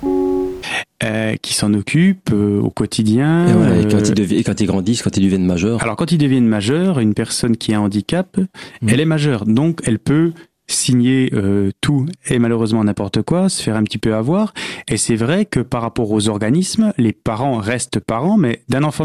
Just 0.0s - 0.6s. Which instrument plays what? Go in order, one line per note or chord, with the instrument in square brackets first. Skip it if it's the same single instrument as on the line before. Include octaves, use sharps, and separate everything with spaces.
[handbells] C#4 F#4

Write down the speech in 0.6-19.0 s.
Euh, qui s'en occupent euh, au quotidien. Et, voilà, et, quand ils et, quand ils grandissent, quand ils deviennent majeurs. Alors quand ils deviennent majeurs, une personne qui a un handicap, mmh. elle est majeure, donc elle peut signer euh, tout et malheureusement n'importe quoi, se faire un petit peu avoir. Et c'est vrai que par rapport aux organismes, les parents restent parents, mais d'un enfant